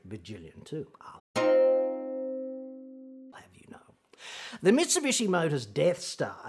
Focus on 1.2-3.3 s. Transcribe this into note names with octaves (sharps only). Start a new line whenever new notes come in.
C4 D#4 F4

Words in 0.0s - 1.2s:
bajillion, too, I'll